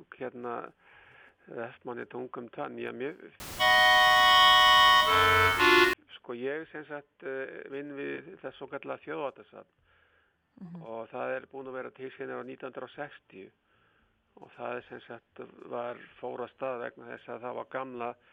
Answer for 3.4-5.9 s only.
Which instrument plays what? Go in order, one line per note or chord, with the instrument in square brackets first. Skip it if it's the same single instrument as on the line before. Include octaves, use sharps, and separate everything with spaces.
[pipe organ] D#5 F#5 B5 C#6
F#2 A4
D4 F4 F#4